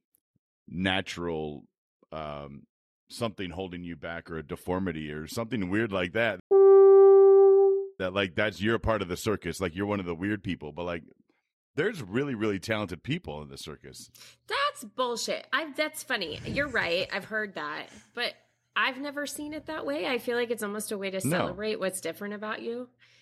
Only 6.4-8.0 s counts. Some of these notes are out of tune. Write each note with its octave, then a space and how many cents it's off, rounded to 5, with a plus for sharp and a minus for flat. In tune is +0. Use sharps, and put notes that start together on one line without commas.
G4 -5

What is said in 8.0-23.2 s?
That like that's you're a part of the circus. Like you're one of the weird people, but like there's really really talented people in the circus. That's bullshit. I that's funny. You're right. I've heard that, but I've never seen it that way. I feel like it's almost a way to No. celebrate what's different about you.